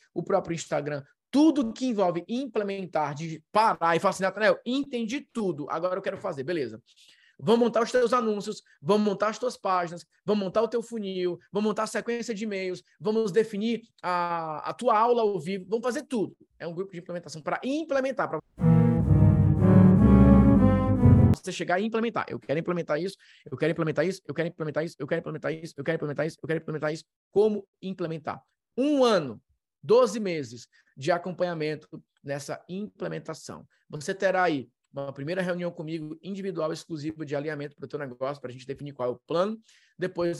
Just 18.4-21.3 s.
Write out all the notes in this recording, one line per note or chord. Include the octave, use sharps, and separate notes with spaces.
A#1 E3 A#3
G1 C#2 G#2 D#3
G#2 D3 F#3 G3
C#2 B2 G3 A3 C#4
G#1 G2 C4
G#1 F2 C3 A3 B3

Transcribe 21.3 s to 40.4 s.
você chegar e implementar. Eu quero implementar isso, eu quero implementar isso, eu quero implementar isso, eu quero implementar isso, eu quero implementar isso, eu quero implementar isso. Como implementar? Um ano, 12 meses de acompanhamento nessa implementação. Você terá aí uma primeira reunião comigo individual exclusiva de alinhamento para o teu negócio, para a gente definir qual é o plano. Depois,